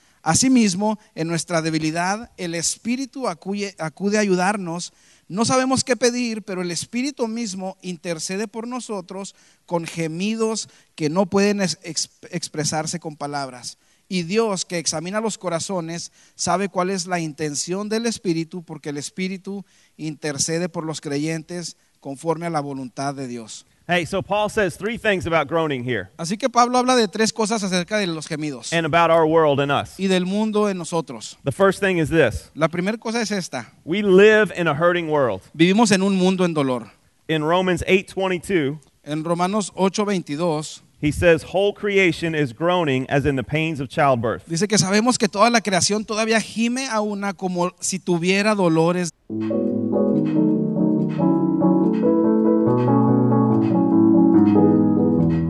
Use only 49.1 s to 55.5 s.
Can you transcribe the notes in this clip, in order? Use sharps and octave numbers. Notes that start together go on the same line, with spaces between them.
A2
G#3 B3 F#4 C#5
A2
G#3 B3 F#4 C#5
D#3
F#3 A3 D#4
D#3
F#3 A3 D#4
D#3
F#3 C#4 E4
D#3
F#3 C#4 E4
A3
E4 B4
A3
E4 B4
B2
A3 C#4
B2
A3 C#4
A2
F#3 C#4
A2
F#3 C#4
G#2
E3 B3 D#4 G#4
G#2
E3 B3 D#4 G#4
E2